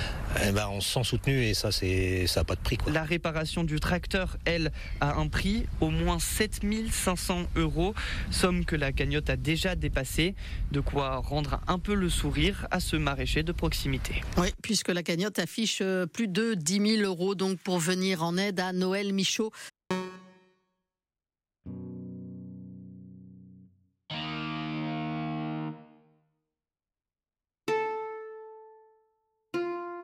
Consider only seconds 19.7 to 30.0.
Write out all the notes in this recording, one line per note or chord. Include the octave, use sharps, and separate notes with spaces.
F#3
F#2 B2
D#3 A#3
A4
F4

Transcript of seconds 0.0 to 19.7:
eh ben, on se sent soutenu et ça, c'est ça n'a pas de prix. La réparation du tracteur elle, a un prix au moins 7500 euros, somme que la cagnotte a déjà dépassé, de quoi rendre un peu le sourire à ce maraîcher de proximité. Oui, puisque la cagnotte affiche euh, plus de 10 000 euros donc pour venir en aide à Noël Michaud,